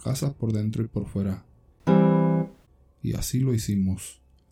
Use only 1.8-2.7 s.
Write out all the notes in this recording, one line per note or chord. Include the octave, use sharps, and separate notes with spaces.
E3 G3 C4